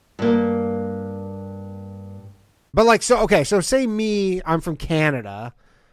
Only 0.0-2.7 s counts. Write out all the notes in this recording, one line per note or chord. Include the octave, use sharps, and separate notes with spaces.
G2 A#3